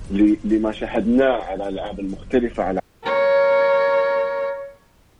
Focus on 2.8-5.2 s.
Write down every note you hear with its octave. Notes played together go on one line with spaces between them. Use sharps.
A#4 C#5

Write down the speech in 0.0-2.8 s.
لما شاهدناه على الألعاب المختلفة على